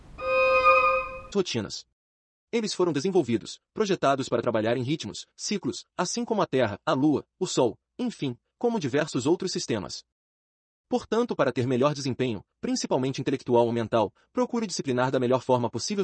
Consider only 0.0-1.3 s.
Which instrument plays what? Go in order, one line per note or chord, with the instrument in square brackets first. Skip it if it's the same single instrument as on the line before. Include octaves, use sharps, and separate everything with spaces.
[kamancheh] C5 D#6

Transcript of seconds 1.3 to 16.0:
rotinas. Eles foram desenvolvidos, projetados para trabalhar em ritmos, ciclos, assim como a Terra, a Lua, o Sol, enfim, como diversos outros sistemas. Portanto, para ter melhor desempenho, principalmente intelectual ou mental, procure disciplinar da melhor forma possível